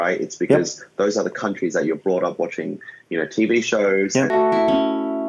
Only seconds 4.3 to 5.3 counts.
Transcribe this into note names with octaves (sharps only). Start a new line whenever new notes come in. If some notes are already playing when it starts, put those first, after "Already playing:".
Already playing: A3 F#4
E4
C#4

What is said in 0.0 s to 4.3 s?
Right. It's because yep. those are the countries that you're brought up watching, you know, TV shows, yep.